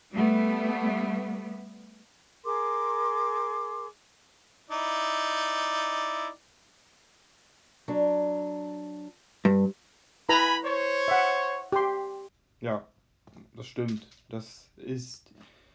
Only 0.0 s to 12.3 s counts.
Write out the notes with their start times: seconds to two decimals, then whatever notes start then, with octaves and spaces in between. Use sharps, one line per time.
0.12 G3 A3 B3
2.44 G#4 A#4 C6 D6
4.70 D#4 E4 D5
7.88 F#3 D4
9.45 G2
10.29 E4 B4 G#5 A#5 B5
10.64 C5 C#5
11.08 E5 F#5
11.72 G4 C6